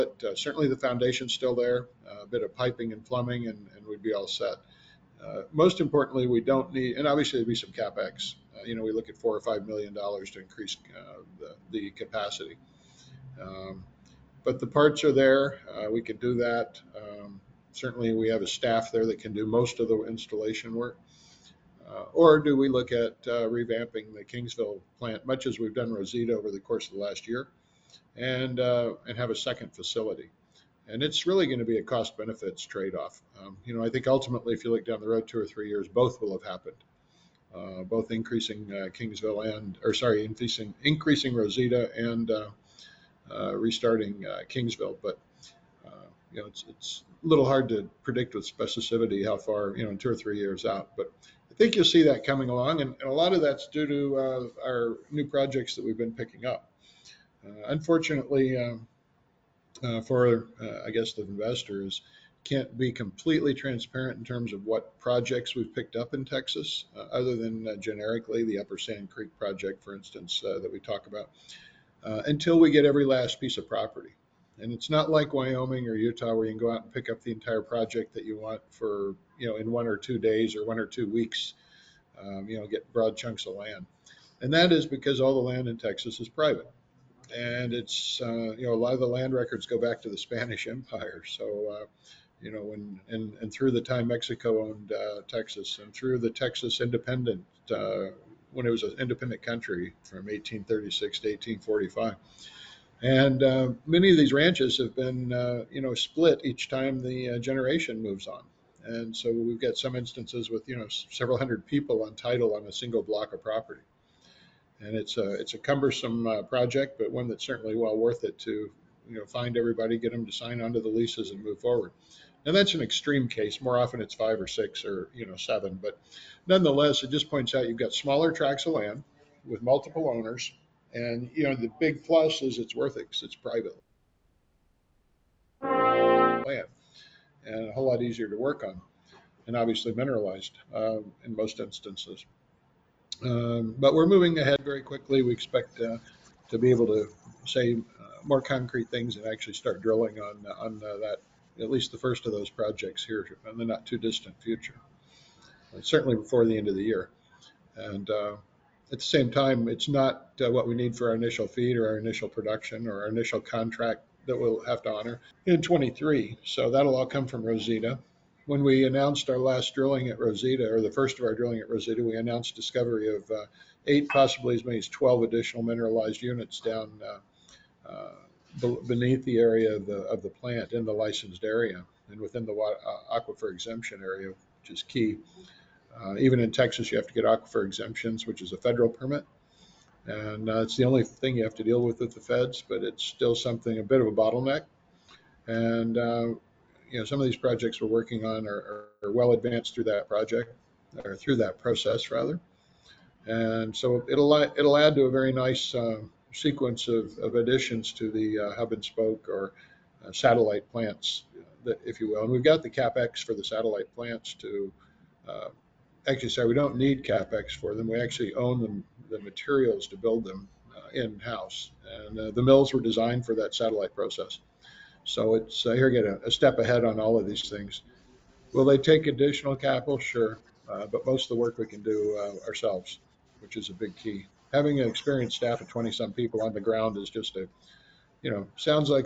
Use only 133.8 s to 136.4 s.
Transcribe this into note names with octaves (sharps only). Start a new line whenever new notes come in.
A#1 C4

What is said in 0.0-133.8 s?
it? Uh, certainly the foundation's still there, a bit of piping and plumbing, and, and we'd be all set. Uh, most importantly, we don't need, and obviously there'd be some capex. Uh, you know, we look at four or five million dollars to increase the, the capacity. Um, but the parts are there. we can do that. Um, certainly, we have a staff there that can do most of the installation work. Uh, or do we look at uh, revamping the Kingsville plant, much as we've done Rosita over the course of the last year, and uh, and have a second facility? And it's really going to be a cost benefits trade off. Um, you know, I think ultimately, if you look down the road two or three years, both will have happened. Uh, both increasing uh, Kingsville and, or sorry, increasing increasing Rosita and uh, restarting Kingsville. But you know, it's it's a little hard to predict with specificity how far you know in two or three years out. But think you'll see that coming along, and, and a lot of that's due to uh, our new projects that we've been picking up. Uh, unfortunately, um, uh, for uh, I guess the investors, can't be completely transparent in terms of what projects we've picked up in Texas, uh, other than generically the Upper Sand Creek project, for instance, that we talk about, until we get every last piece of property. And it's not like Wyoming or Utah where you can go out and pick up the entire project that you want for, you know, in one or two days or one or two weeks, um, you know, get broad chunks of land. And that is because all the land in Texas is private. And it's, uh, you know, a lot of the land records go back to the Spanish Empire. So, uh, you know, when, and, and through the time Mexico owned uh, Texas and through the Texas independent, uh, when it was an independent country from 1836 to 1845. And uh, many of these ranches have been, uh, you know, split each time the uh, generation moves on. And so we've got some instances with, you know, several hundred people on title on a single block of property. And it's a, it's a cumbersome uh, project, but one that's certainly well worth it to, you know, find everybody, get them to sign onto the leases and move forward. Now that's an extreme case. More often it's five or six or, you know, seven, but nonetheless, it just points out you've got smaller tracts of land with multiple owners. And, you know, the big plus is it's worth it because it's private